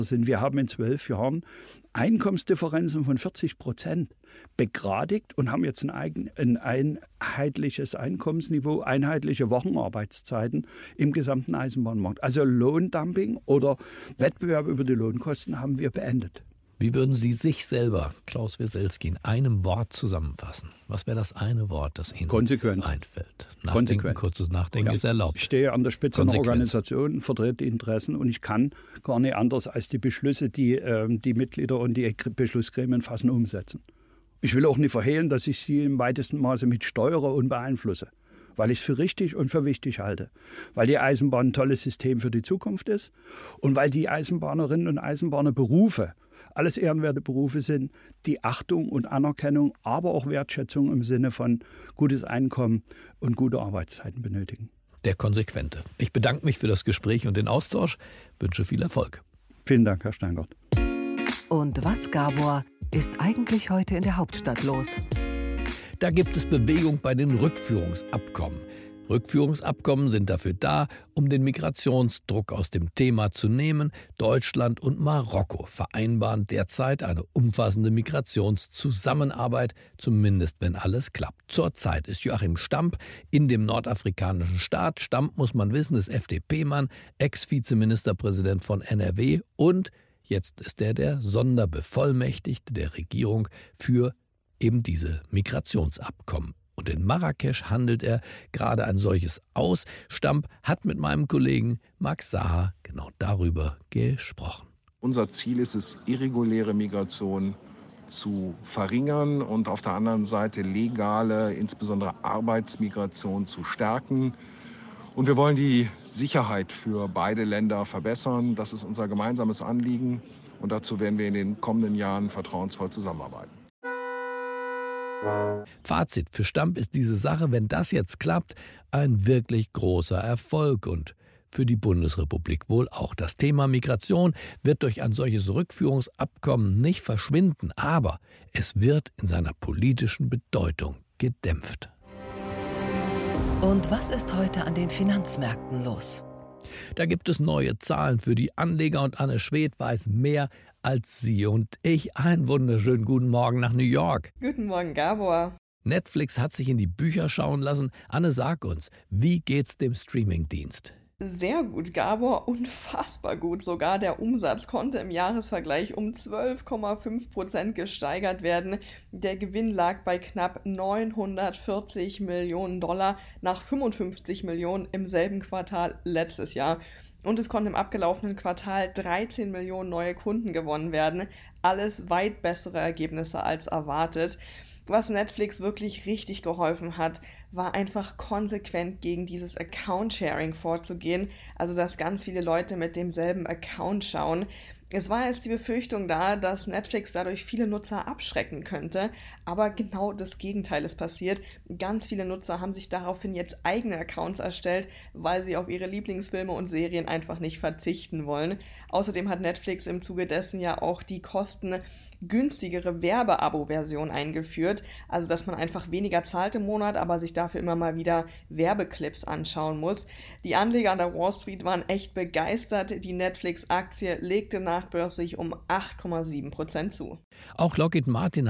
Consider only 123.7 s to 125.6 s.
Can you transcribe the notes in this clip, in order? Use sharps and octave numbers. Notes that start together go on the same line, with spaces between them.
C4 B4
G#2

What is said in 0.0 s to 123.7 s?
sind. Wir haben in zwölf Jahren Einkommensdifferenzen von 40 Prozent begradigt und haben jetzt ein, eigen, ein einheitliches Einkommensniveau, einheitliche Wochenarbeitszeiten im gesamten Eisenbahnmarkt. Also Lohndumping oder Wettbewerb über die Lohnkosten haben wir beendet. Wie würden Sie sich selber, Klaus Wieselski, in einem Wort zusammenfassen? Was wäre das eine Wort, das Ihnen Konsequenz. einfällt? Nachdenken, Konsequenz. kurzes Nachdenken ja. ist erlaubt. Ich stehe an der Spitze einer Organisation, vertrete die Interessen und ich kann gar nicht anders als die Beschlüsse, die äh, die Mitglieder und die Beschlussgremien fassen, umsetzen. Ich will auch nicht verhehlen, dass ich sie im weitesten Maße mitsteuere und beeinflusse weil ich es für richtig und für wichtig halte. Weil die Eisenbahn ein tolles System für die Zukunft ist und weil die Eisenbahnerinnen und Eisenbahner Berufe alles ehrenwerte Berufe sind, die Achtung und Anerkennung, aber auch Wertschätzung im Sinne von gutes Einkommen und gute Arbeitszeiten benötigen. Der Konsequente. Ich bedanke mich für das Gespräch und den Austausch, wünsche viel Erfolg. Vielen Dank, Herr Steingart. Und was, Gabor, ist eigentlich heute in der Hauptstadt los? Da gibt es Bewegung bei den Rückführungsabkommen. Rückführungsabkommen sind dafür da, um den Migrationsdruck aus dem Thema zu nehmen. Deutschland und Marokko vereinbaren derzeit eine umfassende Migrationszusammenarbeit, zumindest wenn alles klappt. Zurzeit ist Joachim Stamp in dem nordafrikanischen Staat. Stamp, muss man wissen, ist FDP-Mann, Ex-Vizeministerpräsident von NRW und jetzt ist er der Sonderbevollmächtigte der Regierung für eben diese Migrationsabkommen. Und in Marrakesch handelt er gerade ein solches aus. Stamp hat mit meinem Kollegen Max Saha genau darüber gesprochen. Unser Ziel ist es, irreguläre Migration zu verringern und auf der anderen Seite legale, insbesondere Arbeitsmigration zu stärken. Und wir wollen die Sicherheit für beide Länder verbessern. Das ist unser gemeinsames Anliegen. Und dazu werden wir in den kommenden Jahren vertrauensvoll zusammenarbeiten.